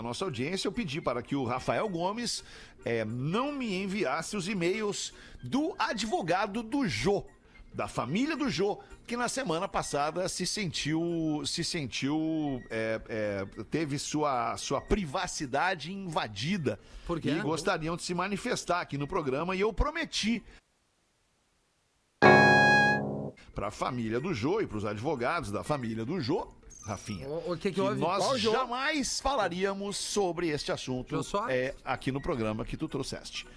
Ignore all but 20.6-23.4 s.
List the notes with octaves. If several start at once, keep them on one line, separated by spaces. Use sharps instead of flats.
G#1 C#2 F#4 G#5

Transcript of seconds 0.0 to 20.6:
nossa audiência. Eu pedi para que o Rafael Gomes eh, não me enviasse os e-mails do advogado do Jô. Da família do Jô, que na semana passada se sentiu. Se sentiu. eh, eh, teve sua, sua privacidade invadida. Por quê? E gostariam de se manifestar aqui no programa. E eu prometi